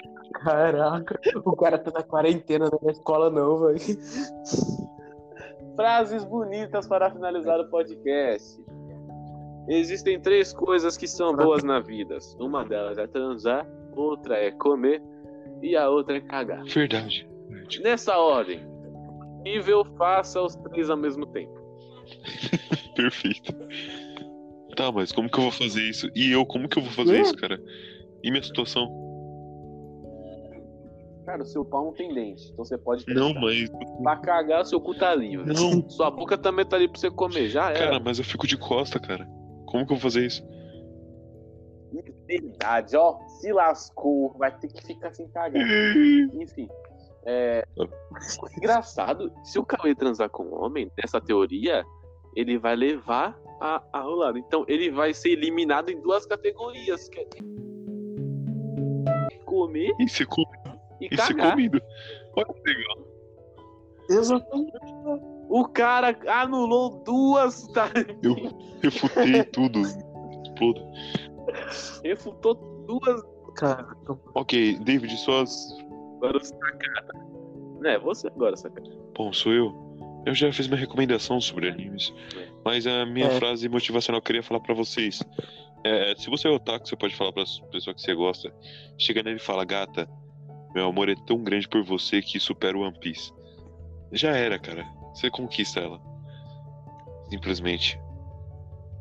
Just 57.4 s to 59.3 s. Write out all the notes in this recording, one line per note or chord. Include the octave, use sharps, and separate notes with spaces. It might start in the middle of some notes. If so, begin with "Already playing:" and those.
Already playing: G#3
B2
G#3
C#3
A3
C#3
D3 E5